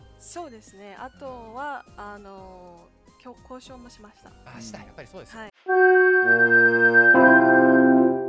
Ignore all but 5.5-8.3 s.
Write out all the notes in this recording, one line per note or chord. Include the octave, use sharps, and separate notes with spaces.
F#4 G6
A#2
C3 C4 E4 F4